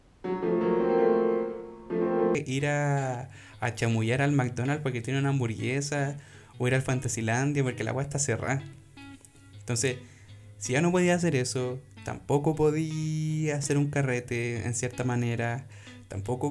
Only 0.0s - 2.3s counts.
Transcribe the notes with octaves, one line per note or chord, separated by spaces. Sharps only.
F#3
F3 A3
F#3 A#3
C4
A#3
A3 C4
F3 A3
C4
A#3
F3 A3